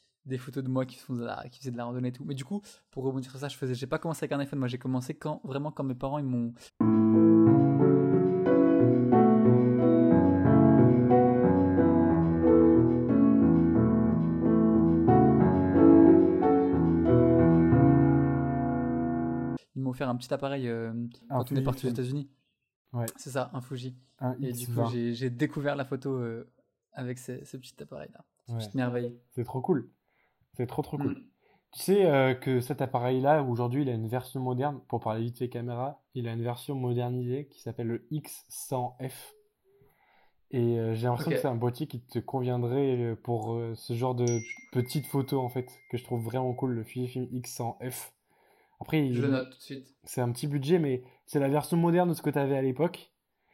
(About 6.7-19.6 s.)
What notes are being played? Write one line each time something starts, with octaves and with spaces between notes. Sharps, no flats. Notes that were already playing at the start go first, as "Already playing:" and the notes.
A2
E3 A3
C#3
F#3 C#4 A4
F#3
C#4 E4 B4
B2
A3 F#4 A4
B2
B3 E4
F#2
C#3 A3 E4
B2
B3 F#4 B4
F#2
E3 B3 E4 B4
E2
E3 B3 A4
B2
A3 C#4
E2
B2 F#3 A3 E4
E2
E3 A3
E2
C#3 A3 F#4 A4
F#2
E3 C#4 E4 A4
F#3
C#4 F#4 A4
E2
B2 B3 E4
E2
C#3 E3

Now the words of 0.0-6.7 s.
des photos de moi qui, font de la, qui faisaient de la randonnée et tout. Mais du coup, pour rebondir sur ça, je faisais, j'ai pas commencé avec un iPhone, moi j'ai commencé quand vraiment quand mes parents ils m'ont